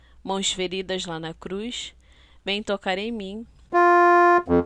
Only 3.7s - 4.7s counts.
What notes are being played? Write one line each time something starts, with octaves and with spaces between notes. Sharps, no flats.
F4
F2